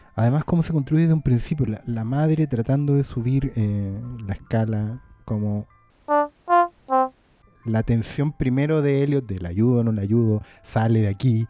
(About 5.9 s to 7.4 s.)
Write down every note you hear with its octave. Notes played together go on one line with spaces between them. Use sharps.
D4
F4
C4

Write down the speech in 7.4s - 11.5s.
la tensión primero de Elliot, de la ayudo o no la ayudo, sale de aquí.